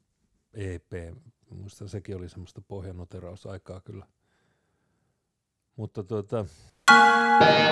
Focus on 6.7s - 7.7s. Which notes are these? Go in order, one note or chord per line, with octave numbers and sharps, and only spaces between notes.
A#3 G#5 C#6 F6 F#6 B6
A#4 D#5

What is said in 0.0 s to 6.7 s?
EP. Muista sekin oli semmoista pohjanoteraussaikaa kyllä– mutta tuota,